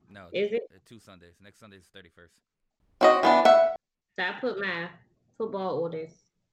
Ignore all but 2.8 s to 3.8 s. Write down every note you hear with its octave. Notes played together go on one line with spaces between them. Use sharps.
C4 F#4 D#5
E3 B3 D4
E5 F#5